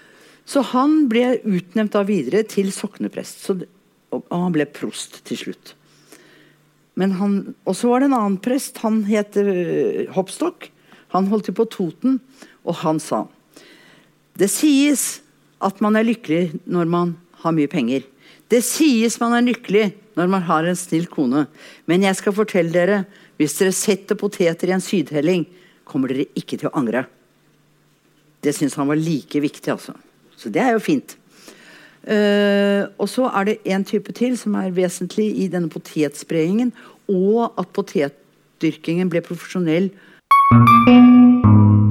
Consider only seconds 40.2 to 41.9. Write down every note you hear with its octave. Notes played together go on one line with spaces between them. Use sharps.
C#6
A#2
D6
B3
G#2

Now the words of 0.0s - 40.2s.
Så han ble utnevnt da videre til sokneprest. Så, og han ble prost til slutt. Men han, og så var det en annen prest. Han het Hopstock, Han holdt til på Toten, og han sa Det sies at man er lykkelig når man har mye penger. Det sies man er lykkelig når man har en snill kone. Men jeg skal fortelle dere, hvis dere setter poteter i en sydhelling, kommer dere ikke til å angre. Det syns han var like viktig, altså. Så det er jo fint. Uh, og så er det en type til som er vesentlig i denne potetspredningen, og at potetdyrkingen ble profesjonell